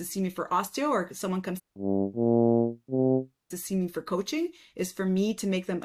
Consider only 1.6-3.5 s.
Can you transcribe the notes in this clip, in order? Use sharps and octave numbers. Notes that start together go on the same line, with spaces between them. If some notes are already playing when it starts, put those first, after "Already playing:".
G2
A#2
C3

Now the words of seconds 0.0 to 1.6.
to see me for osteo or someone comes